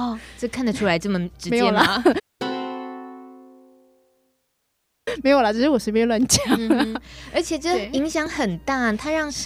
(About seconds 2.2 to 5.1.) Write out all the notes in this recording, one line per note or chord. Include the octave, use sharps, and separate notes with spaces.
C4 F#4 A4 B5